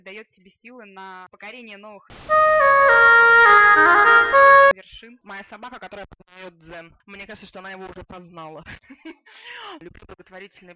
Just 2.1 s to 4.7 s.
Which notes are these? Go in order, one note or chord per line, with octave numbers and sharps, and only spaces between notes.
D#5
C#5
A#4
G#4
D#4
F4
G#4
A#4
C#5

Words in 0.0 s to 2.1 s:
дает тебе силы на покорение новых